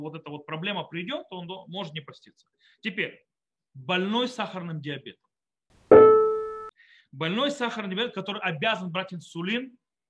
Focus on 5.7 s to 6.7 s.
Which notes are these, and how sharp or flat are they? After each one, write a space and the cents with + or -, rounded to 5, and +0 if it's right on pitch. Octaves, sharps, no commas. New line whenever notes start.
A4 -15